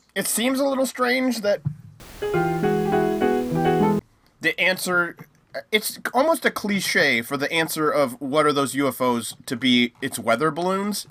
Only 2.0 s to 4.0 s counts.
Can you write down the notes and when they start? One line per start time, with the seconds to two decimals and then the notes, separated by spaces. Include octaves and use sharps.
2.22 G#4
2.33 E3 F4 G4
2.62 G#3 F#4 G#4
2.85 G4
2.92 E4 F#4 G#4
3.21 B3 F#4 G#4
3.51 E3 G4
3.65 F#4 G#4
3.80 G#3 A4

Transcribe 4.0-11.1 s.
the answer. It's almost a cliche for the answer of what are those UFOs to be. It's weather balloons.